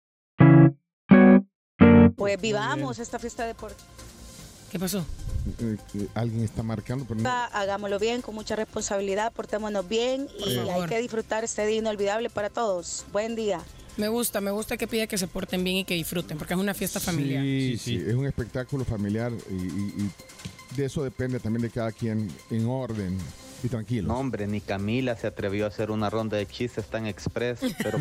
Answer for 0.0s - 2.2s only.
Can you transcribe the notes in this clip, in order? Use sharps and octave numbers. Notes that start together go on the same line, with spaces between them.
C#3 E3 C#4 E4
G3 B3 F#4 C#5
F#2 D3 A#3 D4 A#4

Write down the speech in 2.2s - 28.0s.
Pues vivamos esta fiesta deportiva. ¿Qué pasó? Eh, eh, alguien está marcando, pero no. Hagámoslo bien, con mucha responsabilidad, portémonos bien y hay que disfrutar este día inolvidable para todos. Buen día. Me gusta, me gusta que pida que se porten bien y que disfruten, porque es una fiesta familiar. Sí, sí, es un espectáculo familiar y, y- y de eso depende también de cada quien en orden y tranquilo. No, hombre, ni Camila se atrevió a hacer una ronda de chistes tan express, pero